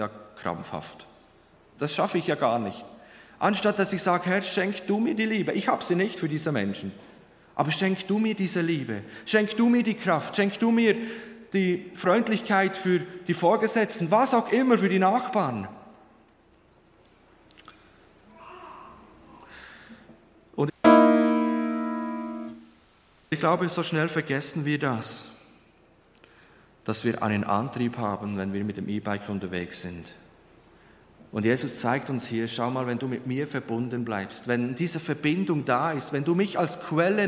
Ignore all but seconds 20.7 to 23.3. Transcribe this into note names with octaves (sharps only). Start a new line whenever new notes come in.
A#3 D#4 E4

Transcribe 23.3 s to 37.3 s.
ich glaube, so schnell vergessen wir das, dass wir einen Antrieb haben, wenn wir mit dem E-Bike unterwegs sind. Und Jesus zeigt uns hier, schau mal, wenn du mit mir verbunden bleibst, wenn diese Verbindung da ist, wenn du mich als Quelle